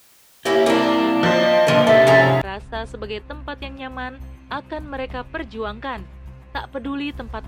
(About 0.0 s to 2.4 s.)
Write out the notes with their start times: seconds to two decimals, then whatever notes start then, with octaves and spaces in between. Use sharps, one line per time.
0.45 A#3 C#4 E4 G4
0.66 A#3 C4 D4 E4
1.23 F3 C5 D#5
1.67 A#2 D3 F3 B4
1.87 C3 D#4 G4 A4 E5
2.07 F3 C#4 G#4 A#5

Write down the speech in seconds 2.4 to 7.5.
rasa sebagai tempat yang nyaman akan mereka perjuangkan. Tak peduli tempat